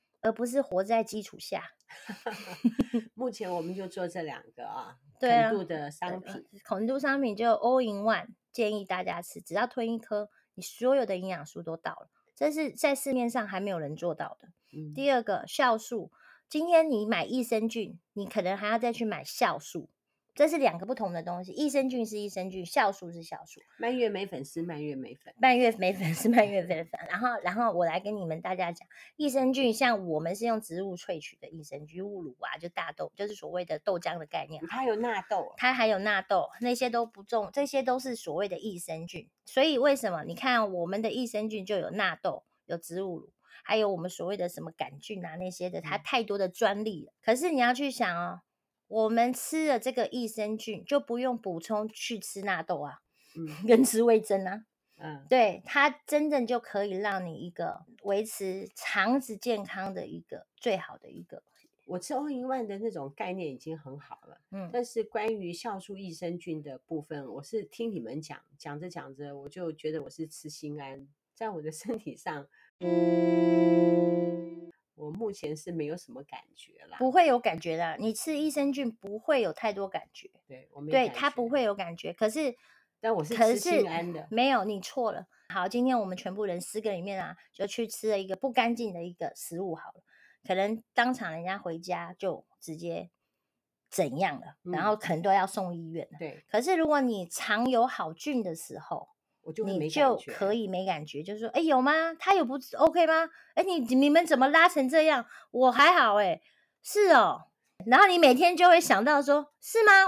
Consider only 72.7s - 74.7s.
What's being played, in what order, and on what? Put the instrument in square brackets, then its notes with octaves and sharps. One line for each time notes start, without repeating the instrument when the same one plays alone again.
[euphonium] F3 [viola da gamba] E4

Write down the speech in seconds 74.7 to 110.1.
我目前是没有什么感觉啦，不会有感觉的。你吃益生菌不会有太多感觉，对，我没对它不会有感觉。可是，但我是吃心安的，没有，你错了。好，今天我们全部人十个里面啊，就去吃了一个不干净的一个食物好了，可能当场人家回家就直接怎样了，嗯、然后可能都要送医院了。对，可是如果你常有好菌的时候。我就你就可以没感觉，就是说，哎，有吗？他有不 OK 吗？哎，你你们怎么拉成这样？我还好，哎，是哦。然后你每天就会想到说，是吗？